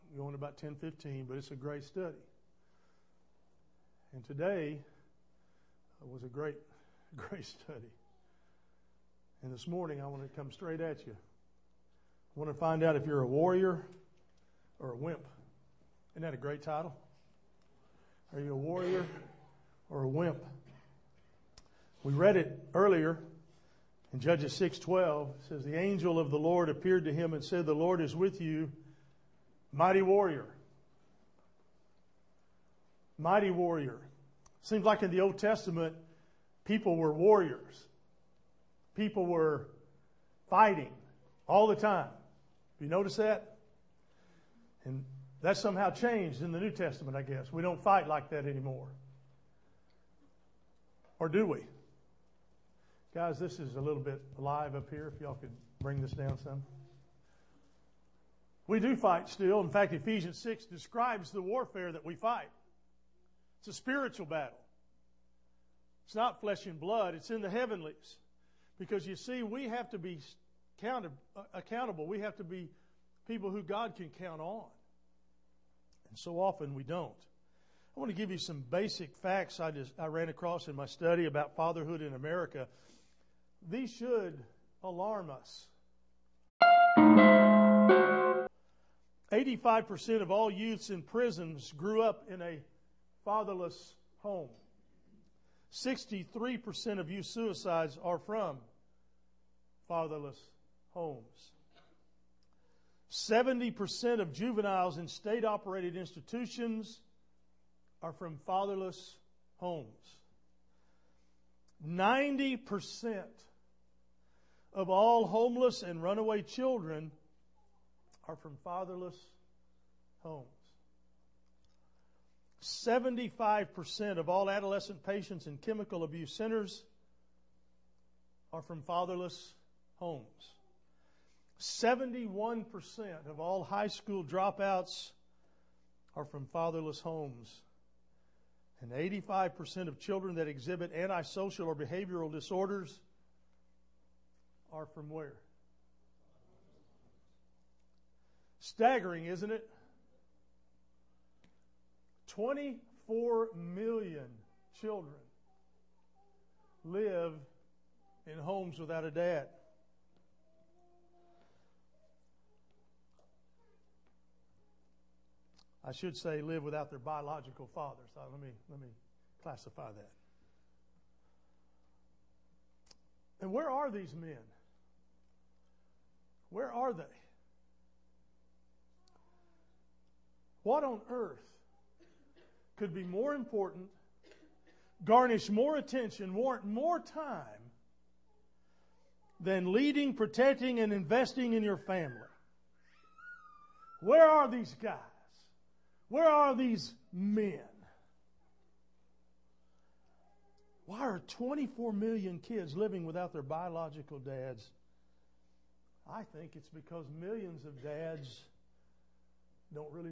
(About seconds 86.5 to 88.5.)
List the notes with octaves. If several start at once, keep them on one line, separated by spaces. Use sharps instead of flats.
F5
A2 D#4
G#3 C5 E5
F#4 C5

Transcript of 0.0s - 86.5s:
going about 10.15, but it's a great study. And today uh, was a great, great study. And this morning, I want to come straight at you. I want to find out if you're a warrior or a wimp. Isn't that a great title? Are you a warrior or a wimp? We read it earlier in Judges 6:12. It says the angel of the Lord appeared to him and said, "The Lord is with you, mighty warrior." Mighty warrior. Seems like in the Old Testament, people were warriors. People were fighting all the time. You notice that? And that somehow changed in the New Testament, I guess. We don't fight like that anymore. Or do we? Guys, this is a little bit live up here. If y'all could bring this down some. We do fight still. In fact, Ephesians 6 describes the warfare that we fight. It's a spiritual battle. It's not flesh and blood, it's in the heavenlies. Because you see, we have to be counted, accountable. We have to be people who God can count on. And so often we don't. I want to give you some basic facts I, just, I ran across in my study about fatherhood in America. These should alarm us.